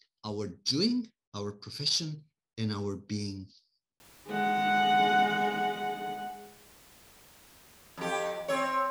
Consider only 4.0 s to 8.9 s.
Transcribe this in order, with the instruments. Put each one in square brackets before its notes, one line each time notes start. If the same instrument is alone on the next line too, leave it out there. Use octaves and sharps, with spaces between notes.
[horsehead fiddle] G#3 F#5
[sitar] F2 G4
C4 C#5